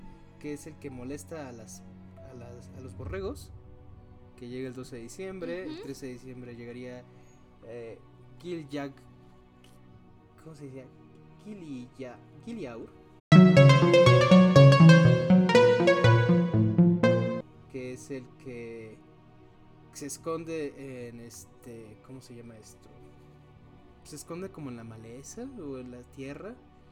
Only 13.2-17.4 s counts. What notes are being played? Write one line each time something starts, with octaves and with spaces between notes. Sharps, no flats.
D#3 F#3 E5
C#3 C#5
C5
F3
C5
B2 C#5
D5
F#3 C#5
C#3 C#5
C#5
E3
C5
B2
F#3
A#4
A#2 B4
F3
C#5
A#2 B4
F3
A2
F3
A#2 C5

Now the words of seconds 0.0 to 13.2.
que es el que molesta a las a, las, a los borregos que llega el 12 de diciembre. El 13 de diciembre llegaría eh. ¿Cómo se dice? Giliaur,